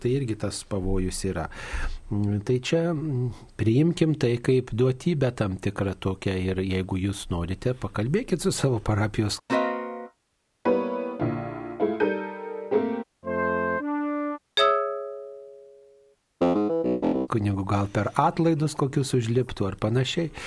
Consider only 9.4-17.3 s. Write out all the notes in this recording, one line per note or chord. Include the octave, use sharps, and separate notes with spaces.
A#3 C4 F#4 B4 D#5 F5
G3 A#3 B3 E4 B4 C#5
A#1 D3 E4 F4
G#3 A3 E4 F4
G3 D#4 A4 A#4 G6 D#7
A3 A#3 C4 G4
F2 A3 C5
D4
G#4 C#5 E5 D#6 E6
F2
G#2
E3
B1
F1
C2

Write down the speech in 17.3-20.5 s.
kunigu, gal per atlaidus kokius užliptų ar panašiai.